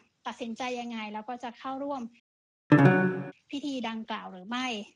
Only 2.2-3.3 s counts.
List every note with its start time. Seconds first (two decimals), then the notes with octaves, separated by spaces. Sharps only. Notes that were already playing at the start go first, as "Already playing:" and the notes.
2.72 D3
2.78 C#3
2.85 F#3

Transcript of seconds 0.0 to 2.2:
ตัดสินใจยังไงแล้วก็จะเข้าร่วม